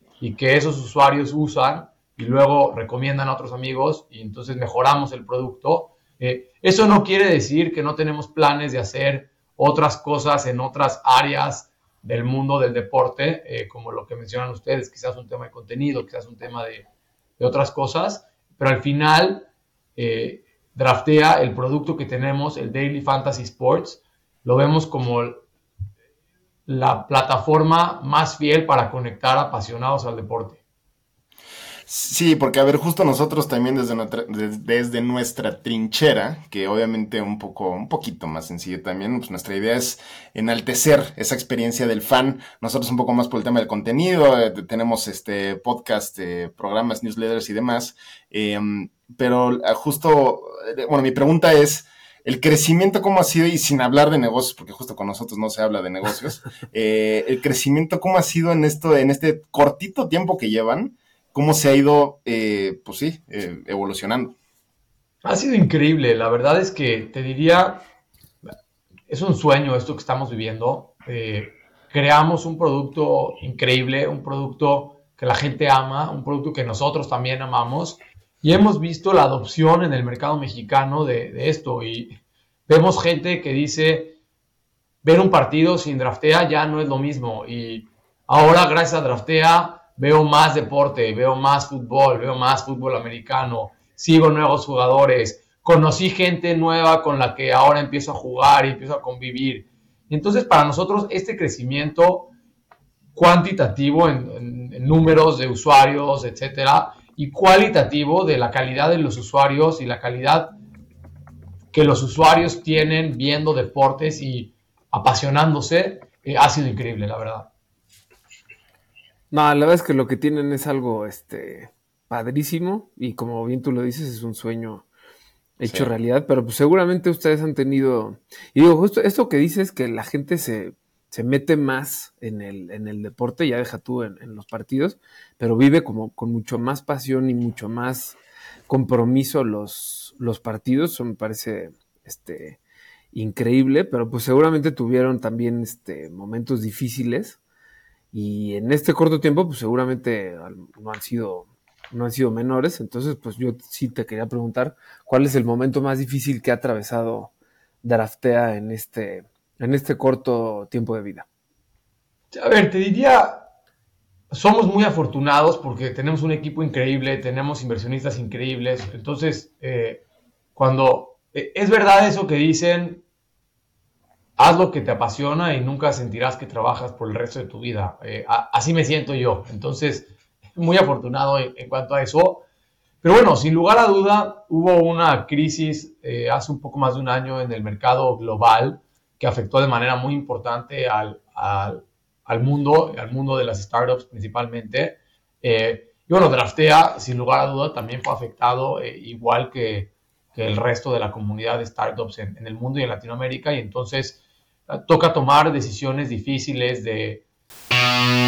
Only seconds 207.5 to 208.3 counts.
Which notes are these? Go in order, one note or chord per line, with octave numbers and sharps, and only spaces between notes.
B2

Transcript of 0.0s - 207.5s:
y que esos usuarios usan y luego recomiendan a otros amigos y entonces mejoramos el producto. Eh, eso no quiere decir que no tenemos planes de hacer otras cosas en otras áreas del mundo del deporte, eh, como lo que mencionan ustedes, quizás un tema de contenido, quizás un tema de, otras cosas, pero al final eh, draftea el producto que tenemos, el Daily Fantasy Sports, lo vemos como la plataforma más fiel para conectar apasionados al deporte. Sí, porque a ver, justo nosotros también desde nuestra, desde nuestra trinchera, que obviamente un poco, un poquito más sencillo también, pues nuestra idea es enaltecer esa experiencia del fan. Nosotros un poco más por el tema del contenido, eh, tenemos este podcast, eh, programas, newsletters y demás. Em, pero ah, justo, eh, bueno, mi pregunta es, el crecimiento cómo ha sido, y sin hablar de negocios, porque justo con nosotros no se habla de negocios, el crecimiento cómo ha sido en esto, en este cortito tiempo que llevan, cómo se ha ido, eh, pues sí, eh, evolucionando. Ha sido increíble, la verdad es que te diría, es un sueño esto que estamos viviendo. Eh, creamos un producto increíble, un producto que la gente ama, un producto que nosotros también amamos y hemos visto la adopción en el mercado mexicano de, de esto y vemos gente que dice, ver un partido sin draftea ya no es lo mismo y ahora gracias a draftea veo más deporte, veo más fútbol, veo más fútbol americano, sigo nuevos jugadores, conocí gente nueva con la que ahora empiezo a jugar y empiezo a convivir. Entonces para nosotros este crecimiento cuantitativo en, números de usuarios, etcétera, y cualitativo de la calidad de los usuarios y la calidad que los usuarios tienen viendo deportes y apasionándose, eh, ha sido increíble, la verdad. No, la verdad es que lo que tienen es algo este padrísimo y como bien tú lo dices, es un sueño hecho realidad, pero pues seguramente ustedes han tenido, y digo, justo esto que dices que la gente se, se mete más en el, en el deporte, ya deja tú en, los partidos, pero vive como con mucho más pasión y mucho más compromiso los, los partidos, eso me parece este, increíble, pero pues seguramente tuvieron también este, momentos difíciles y en este corto tiempo, pues seguramente no han sido, no han sido menores. Entonces, pues yo sí te quería preguntar cuál es el momento más difícil que ha atravesado Draftea en este, en este corto tiempo de vida. A ver, te diría, somos muy afortunados porque tenemos un equipo increíble, tenemos inversionistas increíbles. Entonces, eh, cuando eh, es verdad eso que dicen, haz lo que te apasiona y nunca sentirás que trabajas por el resto de tu vida. Eh, así me siento yo. Entonces, muy afortunado en, cuanto a eso. Pero bueno, sin lugar a duda, hubo una crisis eh, hace un poco más de un año en el mercado global que afectó de manera muy importante al, mundo, al mundo de las startups principalmente. Eh, y bueno, Draftea, sin lugar a duda, también fue afectado igual que, el resto de la comunidad de startups en, en, el mundo y en Latinoamérica. Y entonces toca tomar decisiones difíciles de,